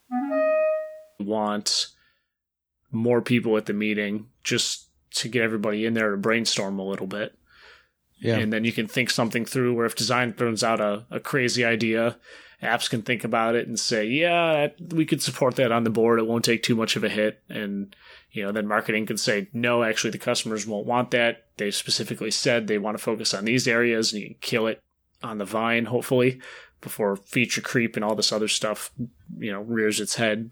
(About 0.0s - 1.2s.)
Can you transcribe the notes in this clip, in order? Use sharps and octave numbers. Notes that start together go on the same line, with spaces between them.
B3
C#4
D#5